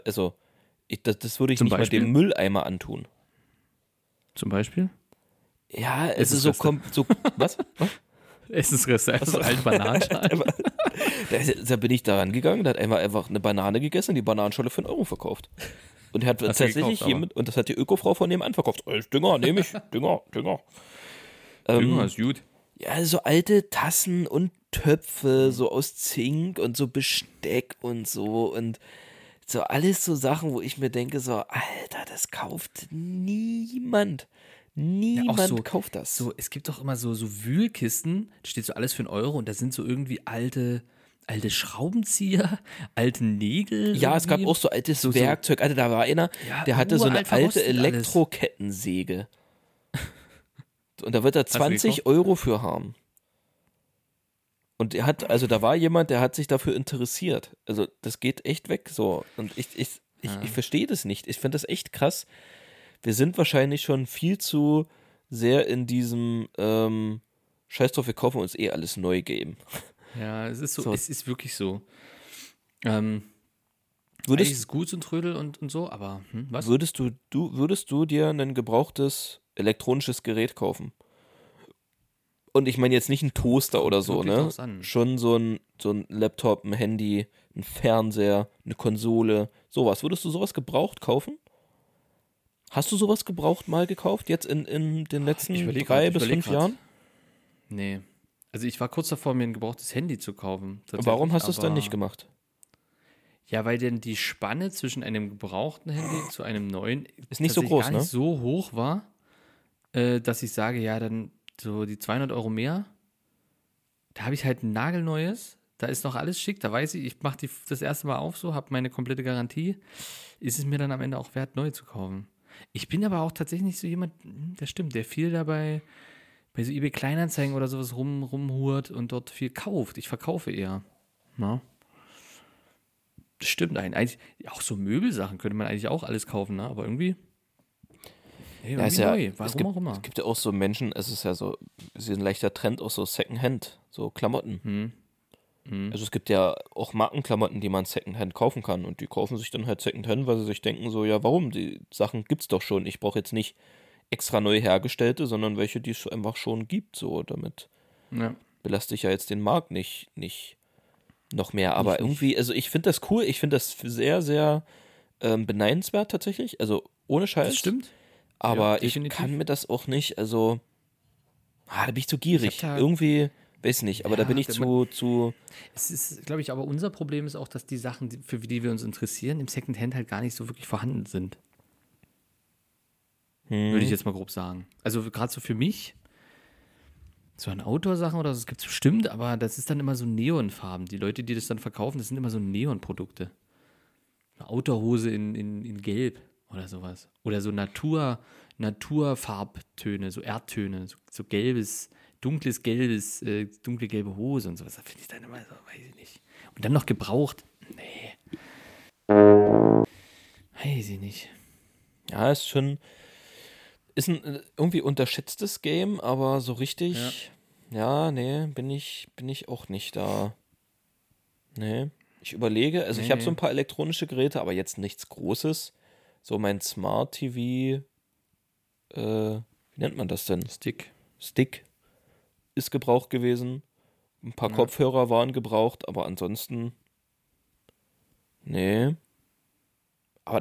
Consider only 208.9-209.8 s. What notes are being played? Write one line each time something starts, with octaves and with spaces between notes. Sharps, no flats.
G#2
A1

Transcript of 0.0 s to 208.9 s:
also, ich, das, das würde ich Zum nicht Beispiel? mal dem Mülleimer antun. Zum Beispiel? Ja, es ist so, kom so was? was? Essensreste, also alte Bananenschalen. Da, ist- da bin ich da rangegangen, da hat einmal einfach eine Banane gegessen und die Bananenschale für einen Euro verkauft. Und hat Hast du tatsächlich gekauft, jemand, und das hat die Ökofrau von nebenan verkauft. Ist Dünger, nehme ich, Dünger, Dünger. Ähm, Dünger ist gut. Ja, so alte Tassen und Töpfe, so aus Zink und so Besteck und so und so alles so Sachen, wo ich mir denke, so, Alter, das kauft niemand. Niemand so- kauft das. So, es gibt doch immer so, so Wühlkisten, da steht so alles für einen Euro und da sind so irgendwie alte, alte Schraubenzieher, alte Nägel. ja, es gab auch so altes So- Werkzeug. Alter, da war einer, Ja, der hatte so eine alte. Elektrokettensäge. Und da wird er du 20 gekauft? Euro für haben. Und er hat, also da war jemand, der hat sich dafür interessiert. Also das geht echt weg so. Und ich, ich, ich, ich verstehe das nicht. Ich finde das echt krass. Wir sind wahrscheinlich schon viel zu sehr in diesem ähm, Scheiß drauf, wir kaufen uns eh alles neu Game. Ja, es ist so, So. es ist wirklich so. Ähm, ist Würdest, es gut, so ein Trödel und, und so, aber hm, was? würdest du, du, würdest du dir ein gebrauchtes elektronisches Gerät kaufen? Und ich meine jetzt nicht ein Toaster oder so, ne? Schon so ein, so ein Laptop, ein Handy, ein Fernseher, eine Konsole, sowas. Würdest du sowas gebraucht kaufen? Hast du sowas gebraucht mal gekauft, jetzt in, in den letzten drei grad, bis fünf grad. Jahren? Nee. Also ich war kurz davor, mir ein gebrauchtes Handy zu kaufen. Warum hast du es dann nicht gemacht? Ja, weil denn die Spanne zwischen einem gebrauchten Handy zu einem neuen Ist nicht so groß, gar ne? nicht so hoch war, äh, dass ich sage, ja, dann so die 200 Euro mehr, da habe ich halt ein nagelneues, da ist noch alles schick, da weiß ich, ich mache das erste Mal auf so, habe meine komplette Garantie, ist es mir dann am Ende auch wert, neu zu kaufen. Ich bin aber auch tatsächlich so jemand, hm, das stimmt, der viel dabei bei so eBay Kleinanzeigen oder sowas rum, rumhurt und dort viel kauft. Ich verkaufe eher. Na? Das stimmt eigentlich. Auch so Möbelsachen könnte man eigentlich auch alles kaufen, ne? Aber irgendwie. Hey, Ja, ja, neu. Warum es gibt, auch immer. Es gibt ja auch so Menschen, es ist ja so, es ist ein leichter Trend, auch so Secondhand, so Klamotten. Hm. Also es gibt ja auch Markenklamotten, die man Secondhand kaufen kann und die kaufen sich dann halt Secondhand, weil sie sich denken so, ja warum, die Sachen gibt's doch schon, ich brauche jetzt nicht extra neu hergestellte, sondern welche, die es einfach schon gibt, so, damit Ja. belaste ich ja jetzt den Markt nicht, nicht noch mehr. Aber irgendwie, also ich finde das cool, ich finde das sehr, sehr ähm, beneidenswert tatsächlich, also ohne Scheiß. Das stimmt. Aber Ja, ich kann mir das auch nicht, also, ah, da bin ich zu gierig. Ich da- Irgendwie, weiß nicht, aber da Ja, bin ich zu, zu, Es ist, glaube ich, aber unser Problem ist auch, dass die Sachen, für die wir uns interessieren, im Secondhand halt gar nicht so wirklich vorhanden sind. Hm. Würde ich jetzt mal grob sagen. Also gerade so für mich, so an Outdoor-Sachen oder so, das gibt es bestimmt, aber das ist dann immer so Neonfarben. Die Leute, die das dann verkaufen, das sind immer so Neonprodukte. Eine Outdoor-Hose in, in, in Gelb oder sowas. Oder so Natur, Naturfarbtöne, so Erdtöne, so, so gelbes, dunkles gelbes, äh, dunkle gelbe Hose und sowas. Da finde ich dann immer so, weiß ich nicht. Und dann noch gebraucht. Nee.